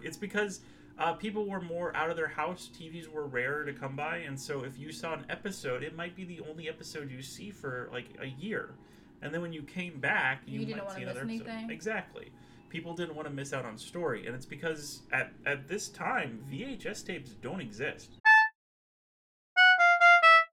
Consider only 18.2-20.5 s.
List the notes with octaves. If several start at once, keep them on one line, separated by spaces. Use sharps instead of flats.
A5
F#5
F5
F5
E5